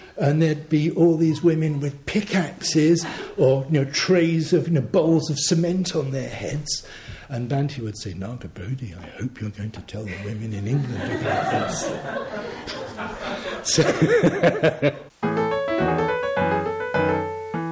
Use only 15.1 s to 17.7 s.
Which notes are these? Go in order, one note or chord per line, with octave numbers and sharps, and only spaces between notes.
A2 E3 G#4
A4
C#5
E4
E2 D#3 F#4
G#4
A4
B4
C#5
F#2 E3 B4
G#4
A4
B4
F#2 D#3 B4
A4
E3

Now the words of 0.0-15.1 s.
and there'd be all these women with pickaxes or you know trays of you know, bowls of cement on their heads, and Bhante would say, Nagabodhi, I hope you're going to tell the women in England about this. so,